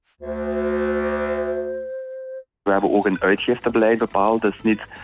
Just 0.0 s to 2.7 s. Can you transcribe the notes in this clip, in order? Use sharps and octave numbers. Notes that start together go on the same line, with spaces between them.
D2 C5